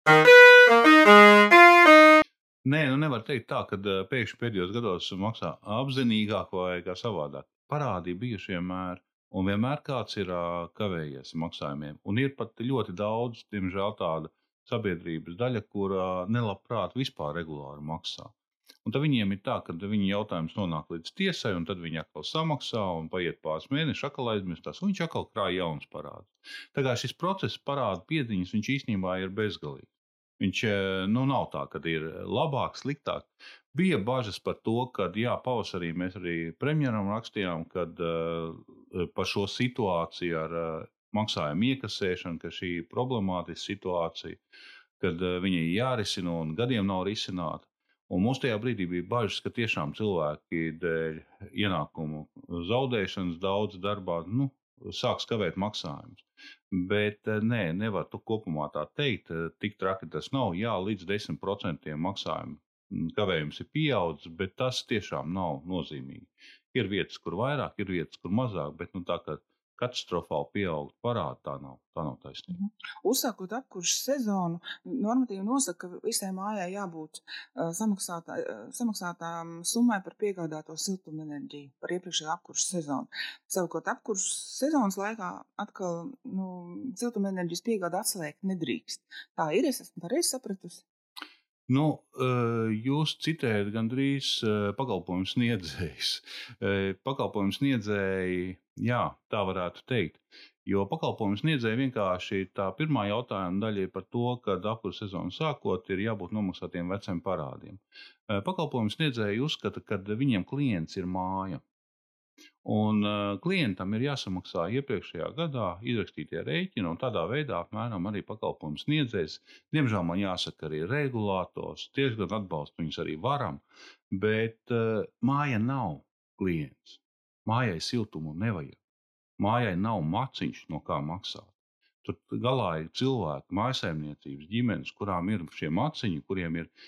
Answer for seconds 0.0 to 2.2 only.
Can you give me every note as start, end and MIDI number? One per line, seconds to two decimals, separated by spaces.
0.05 0.19 51
0.26 0.63 71
0.68 0.78 58
0.84 1.02 63
1.05 1.44 56
1.51 1.82 65
1.85 2.20 63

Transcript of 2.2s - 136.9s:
Nē, nu nevar teikt tā, ka pēkšņi pēdējos gados maksā apzinīgāk vai kā savādāk. Parādi bijuši vienmēr, un vienmēr kāds ir kavējies maksājumiem. Un ir pat ļoti daudz, diemžēl, tāda sabiedrības daļa, kur nelabprāt vispār regulāri maksā. Un tad viņiem ir tā, ka viņa jautājums nonāk līdz tiesai, un tad viņi atkal samaksā, un paiet pāris mēneši, atkal aizmirstās, un viņš atkal krāj jaunas parādus. Tā kā šis process parāda piedziņas, viņš īstenībā ir bezgalīgs. Viņš eh, nu, nav tā, ka ir labāk, sliktāk. Bija bažas par to, ka, jā, pavasarī mēs arī premjeram rakstījām, kad uh, par šo situāciju ar uh, maksājumu iekasēšanu, ka šī ir problemātiska situācija, kad uh, viņa ir jārisina un gadiem nav risināta. Un mums tajā brīdī bija bažas, ka tiešām cilvēki dēļ ienākumu zaudēšanas daudz darbā nu, sāks kavēt maksājumus. Bet eh, nē, nevar tu kopumā tā teikt, eh, tik traki tas nav. Jā, līdz 10% maksājumu mm, kavējums ir pieaudzis, bet tas tiešām nav nozīmīgi. Ir vietas, kur vairāk, ir vietas, kur mazāk, bet nu, tā kā katastrofāli pieaugt parādi. Tā nav, tā nav taisnība. Mhm. Uzsākot apkursu sezonu, normatīvi nosaka, ka visai mājai jābūt uh, samaksātā, uh, samaksātām summai par piegādāto siltumenerģiju par iepriekšējo apkursu sezonu. Savukārt apkursu sezonas laikā atkal nu, siltumenerģijas piegāda atslēgt nedrīkst. Tā ir, es esmu pareizi sapratusi. Nu, jūs citējat gandrīz pakalpojumu sniedzējus. Pakalpojumu sniedzēji, jā, tā varētu teikt. Jo pakalpojumu sniedzēji vienkārši tā pirmā jautājuma daļa ir par to, ka apkurss sezonu sākot ir jābūt nomaksātiem veciem parādiem. Pakalpojumu sniedzēji uzskata, ka viņiem klients ir māja. Un uh, klientam ir jāsamaksā iepriekšējā gadā izrakstītie rēķini, un tādā veidā apmēram arī pakalpojumu sniedzējs. Diemžēl man jāsaka, arī regulators, diezgan atbalstu viņus arī varam, bet uh, māja nav klients. Mājai siltumu nevajag. Mājai nav maciņš, no kā maksāt. Tur galā ir cilvēki, mājsaimniecības, ģimenes, kurām ir šie maciņi, kuriem ir